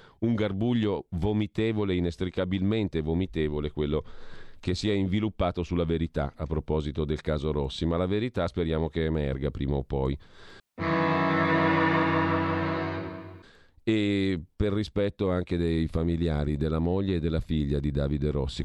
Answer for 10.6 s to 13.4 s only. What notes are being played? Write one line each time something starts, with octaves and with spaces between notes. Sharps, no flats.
F#2 D#3 E3